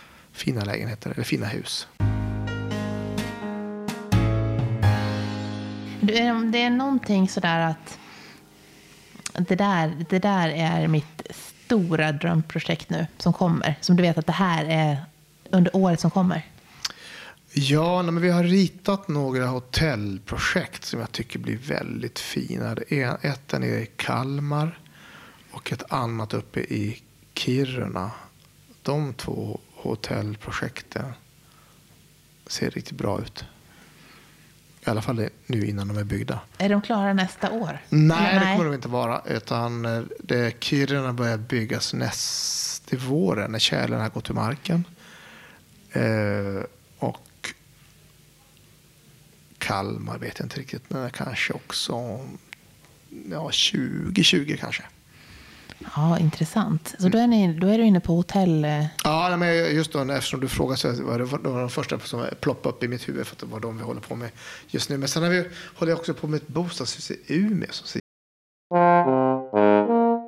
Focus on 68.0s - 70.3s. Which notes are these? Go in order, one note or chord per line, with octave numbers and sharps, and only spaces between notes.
F3
C3
G#2
A#3